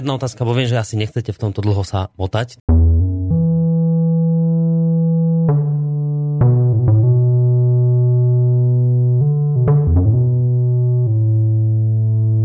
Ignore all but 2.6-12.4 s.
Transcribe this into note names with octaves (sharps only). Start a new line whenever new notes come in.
E2
F#2
E3
D3
B2
A2
B2
A2
B2
D3
B2
D3
E2
F#2
A2
B2
A2